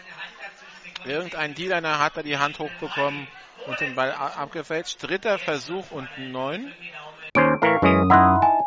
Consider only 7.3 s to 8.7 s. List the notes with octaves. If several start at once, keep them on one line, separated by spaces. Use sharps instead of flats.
D#2 C#4 C5 D7
A2 E3 A#4 F5 C#6
F#2 E3 G#3 C#4 D#6
D#4 E4 D#5 F#5 C6 F#6
G#5 A5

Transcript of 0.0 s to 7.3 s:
Irgendein D-Liner hat da die Hand hochbekommen und den Ball abgefälscht. Dritter Versuch und neun.